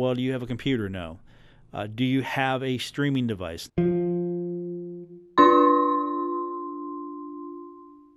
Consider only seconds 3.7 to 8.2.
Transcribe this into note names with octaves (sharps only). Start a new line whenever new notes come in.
F3
D4 F4 C6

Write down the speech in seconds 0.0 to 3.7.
Well, do you have a computer? No. Uh, do you have a streaming device?